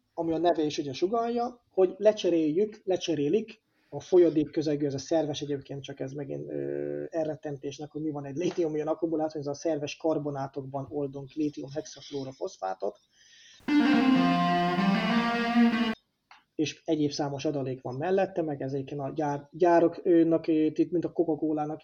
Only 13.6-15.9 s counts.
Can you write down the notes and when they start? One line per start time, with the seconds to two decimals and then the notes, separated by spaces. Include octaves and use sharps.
13.69 D4
13.80 A#3
13.85 C4
13.94 A#3
14.00 C4
14.15 F3
14.78 G3
14.94 A3
15.10 A#3
15.73 A3